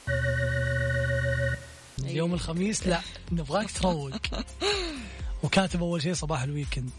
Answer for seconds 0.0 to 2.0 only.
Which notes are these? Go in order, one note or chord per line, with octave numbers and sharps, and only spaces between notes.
D#2 B2 C#5 F#6 A#6